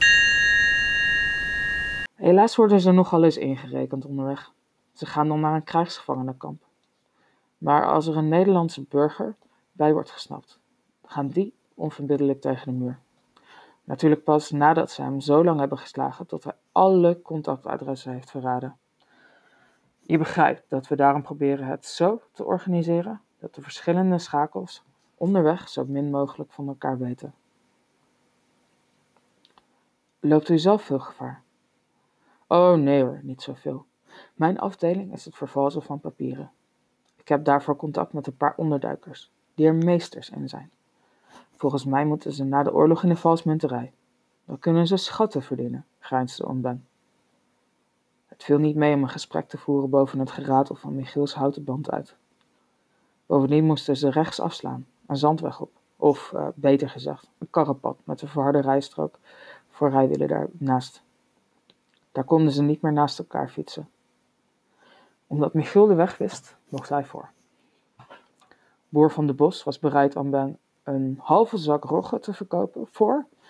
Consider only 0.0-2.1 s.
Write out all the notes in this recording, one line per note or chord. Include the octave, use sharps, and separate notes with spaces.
G#6 A#6 F7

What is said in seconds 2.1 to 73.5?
Helaas worden ze nogal eens ingerekend onderweg. Ze gaan dan naar een krijgsgevangenenkamp. Maar als er een Nederlandse burger bij wordt gesnapt, gaan die onverbiddelijk tegen de muur. Natuurlijk pas nadat ze hem zo lang hebben geslagen tot hij alle contactadressen heeft verraden. Je begrijpt dat we daarom proberen het zo te organiseren dat de verschillende schakels onderweg zo min mogelijk van elkaar weten. Loopt u zelf veel gevaar? Oh nee hoor, niet zoveel. Mijn afdeling is het vervalsen van papieren. Ik heb daarvoor contact met een paar onderduikers, die er meesters in zijn. Volgens mij moeten ze na de oorlog in de valsmunterij. Dan kunnen ze schatten verdienen, grijnsde Onben. Het viel niet mee om een gesprek te voeren boven het geratel van Michiels houten band uit. Bovendien moesten ze rechts afslaan, een zandweg op, of uh, beter gezegd, een karrepad met een verharde rijstrook voor rijwielen daarnaast. Daar konden ze niet meer naast elkaar fietsen. Omdat Michiel de weg wist, mocht hij voor. Boer van de Bos was bereid om een halve zak rogge te verkopen voor